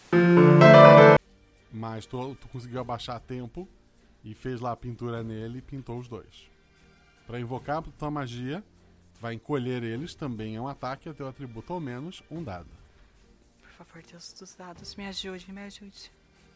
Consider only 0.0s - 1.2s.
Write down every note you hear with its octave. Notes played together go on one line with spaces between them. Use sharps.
F3
D3
A3 C5 E5
B4 D5
E3 B4 D5
A4 C5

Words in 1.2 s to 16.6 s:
Mas tu, tu conseguiu abaixar a tempo e fez lá a pintura nele e pintou os dois. Pra invocar a tua magia, vai encolher eles, também é um ataque, é teu atributo ao menos um dado. Por favor, Deus dos dados, me ajude, me ajude.